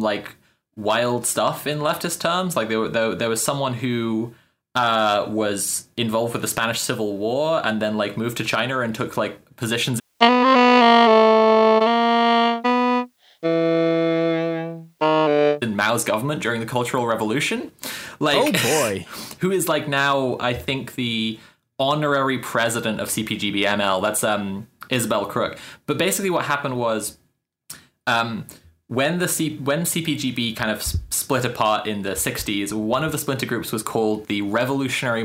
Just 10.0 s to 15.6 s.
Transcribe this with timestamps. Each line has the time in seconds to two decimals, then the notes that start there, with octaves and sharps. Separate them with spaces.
10.21 A#3
10.29 B3
10.44 C4
10.55 B3
10.81 A#3
11.07 A3
11.80 A3
11.86 A#3
12.64 B3
13.44 E3
15.01 D#3
15.27 D3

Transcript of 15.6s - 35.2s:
in Mao's government during the Cultural Revolution. Like, oh boy, who is like now I think the honorary president of CPGBML. That's um, Isabel Crook. But basically, what happened was. Um, when the C- when CPGB kind of split apart in the 60s, one of the splinter groups was called the Revolutionary